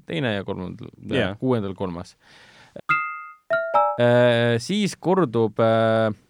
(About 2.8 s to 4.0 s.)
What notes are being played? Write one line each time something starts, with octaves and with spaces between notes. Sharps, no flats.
D#6 F6 C7 E7
E5 F6
D5 G#5 A#5 E6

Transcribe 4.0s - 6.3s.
Siis kordub äh,